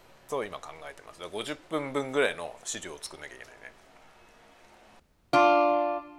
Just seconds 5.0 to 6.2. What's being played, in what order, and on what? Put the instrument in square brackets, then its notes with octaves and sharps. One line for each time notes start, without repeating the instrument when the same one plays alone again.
[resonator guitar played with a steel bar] D4 F4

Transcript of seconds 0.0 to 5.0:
と今考えてます。だから50分分ぐらいの資料を作んなきゃいけないね。